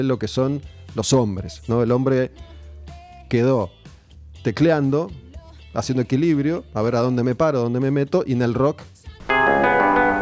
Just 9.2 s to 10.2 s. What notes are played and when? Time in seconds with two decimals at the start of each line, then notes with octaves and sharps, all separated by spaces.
9.29 C3 G#4
9.47 C#2
9.64 B3
9.80 G2
9.96 B3